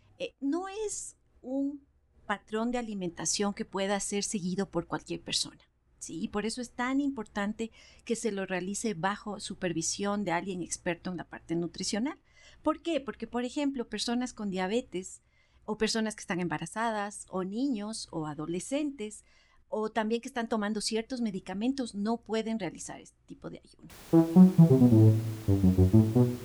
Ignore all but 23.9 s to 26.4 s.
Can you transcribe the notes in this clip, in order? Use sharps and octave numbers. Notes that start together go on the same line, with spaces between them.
E3
F#3
E3
C3
B2
A2
G2
F#2
F#2
A2
B2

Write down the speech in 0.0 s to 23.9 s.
eh, no es un patrón de alimentación que pueda ser seguido por cualquier persona. ¿Sí? Y por eso es tan importante que se lo realice bajo supervisión de alguien experto en la parte nutricional. ¿Por qué? Porque, por ejemplo, personas con diabetes o personas que están embarazadas o niños o adolescentes o también que están tomando ciertos medicamentos no pueden realizar este tipo de ayuno.